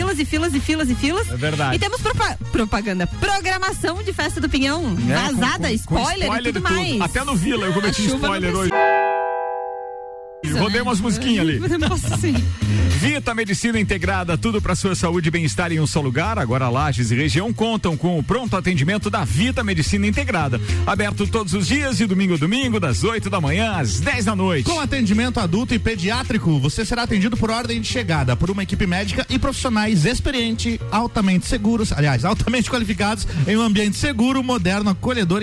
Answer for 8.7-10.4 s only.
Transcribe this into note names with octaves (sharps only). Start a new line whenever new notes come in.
G4 B4 E5 G5 G#5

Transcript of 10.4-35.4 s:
precisa, Rodei né? umas musiquinhas ali. Nossa, sim. Vita Medicina Integrada, tudo para sua saúde e bem-estar em um só lugar. Agora Lages e região contam com o pronto atendimento da Vita Medicina Integrada. Aberto todos os dias e domingo a domingo, das 8 da manhã às 10 da noite. Com atendimento adulto e pediátrico, você será atendido por ordem de chegada por uma equipe médica e profissionais experientes, altamente seguros, aliás, altamente qualificados em um ambiente seguro, moderno, acolhedor